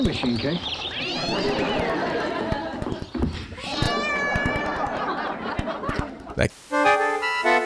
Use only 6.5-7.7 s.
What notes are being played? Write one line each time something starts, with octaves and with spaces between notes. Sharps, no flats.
D4 C5
G#4 D5 G5 G#5 D#6
G#4 A4
B5 E6 F6
B3 F4 A4 E5 F#5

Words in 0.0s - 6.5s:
machine, Kay. That